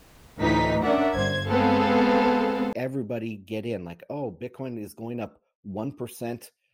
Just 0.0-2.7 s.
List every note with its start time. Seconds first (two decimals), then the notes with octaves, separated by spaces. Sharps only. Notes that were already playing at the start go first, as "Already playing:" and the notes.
0.38 D2 A2 E3 D#4 B6
0.82 C#4 D4 A#4 D5 E5 F#5
1.15 G1 C5 G#6
1.47 G#3 B3 C4 G#4 A4 F5